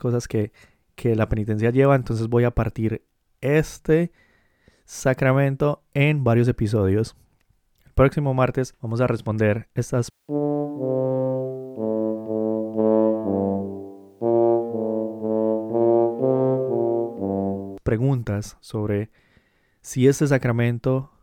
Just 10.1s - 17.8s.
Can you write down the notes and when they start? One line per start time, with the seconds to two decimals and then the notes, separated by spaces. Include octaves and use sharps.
10.29 D3
10.78 C3
11.77 A2
12.26 A2
12.75 A2
13.25 G2
14.22 A#2
14.72 A2
15.21 A2
15.70 A#2
16.20 C3
16.69 A#2
17.18 G2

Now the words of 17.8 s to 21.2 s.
preguntas sobre si este sacramento